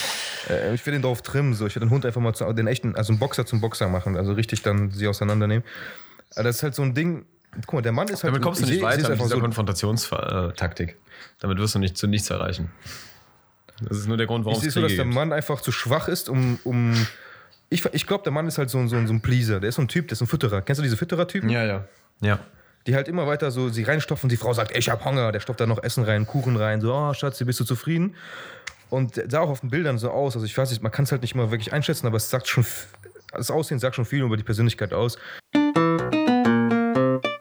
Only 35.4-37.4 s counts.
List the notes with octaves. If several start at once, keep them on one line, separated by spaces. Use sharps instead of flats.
D4
E3
B1
D#4
B3
A#2
A#3
C3
D5